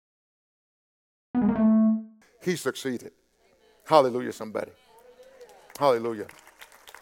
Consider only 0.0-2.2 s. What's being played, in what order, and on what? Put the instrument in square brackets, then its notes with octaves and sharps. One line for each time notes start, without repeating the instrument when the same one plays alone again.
[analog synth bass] B3
G#3
A#3
A3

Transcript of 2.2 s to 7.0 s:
He succeeded. Hallelujah, somebody. Hallelujah.